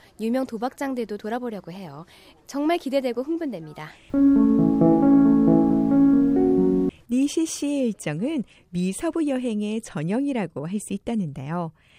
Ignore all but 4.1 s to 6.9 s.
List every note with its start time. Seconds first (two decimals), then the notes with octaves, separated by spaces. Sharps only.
4.14 C#4
4.36 A3
4.59 E3
4.81 E3
5.02 C#4
5.26 A3
5.47 E3
5.70 E3
5.91 C#4
6.13 A#3
6.36 F#4
6.58 F#3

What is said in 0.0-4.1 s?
유명 도박장들도 돌아보려고 해요. 정말 기대되고 흥분됩니다.